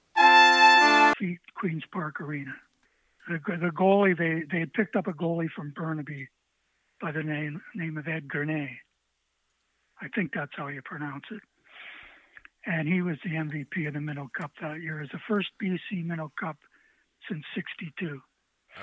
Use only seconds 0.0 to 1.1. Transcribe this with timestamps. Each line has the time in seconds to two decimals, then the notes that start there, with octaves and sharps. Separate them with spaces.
0.17 C4 F4 A5
0.77 A3 D4 F4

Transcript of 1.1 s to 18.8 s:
feet, Queens Park Arena. The, the goalie they they had picked up a goalie from Burnaby by the name name of Ed Gurney. I think that's how you pronounce it. And he was the MVP of the Minto Cup that year. It was the first BC Minto Cup since '62. I